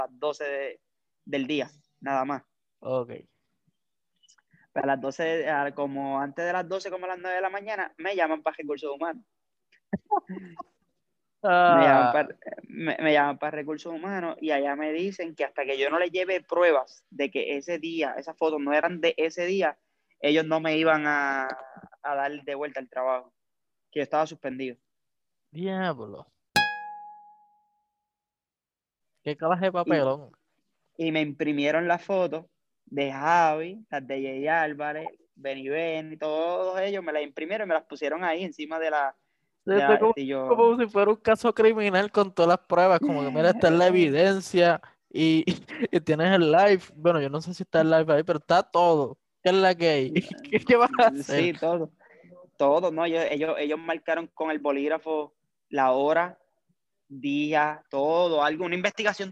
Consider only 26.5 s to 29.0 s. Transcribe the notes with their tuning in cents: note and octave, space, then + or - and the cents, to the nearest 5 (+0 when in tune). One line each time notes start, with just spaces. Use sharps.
G#5 +5